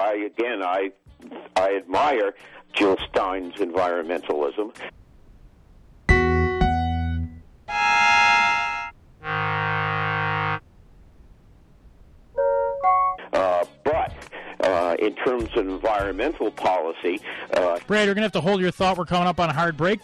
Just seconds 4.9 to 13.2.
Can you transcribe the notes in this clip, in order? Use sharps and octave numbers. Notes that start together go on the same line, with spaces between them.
E2 F#4 B6
E2 F#5
F5 G#5 A#5 E6
G#2 D#3
A#4 C#5
F#5 C#6